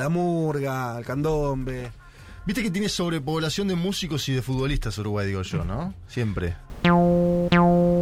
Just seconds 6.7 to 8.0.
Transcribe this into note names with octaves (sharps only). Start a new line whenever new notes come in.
F3
F3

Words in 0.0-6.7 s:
la murga, al candombe. Viste que tiene sobrepoblación de músicos y de futbolistas Uruguay, digo yo, ¿no? Siempre.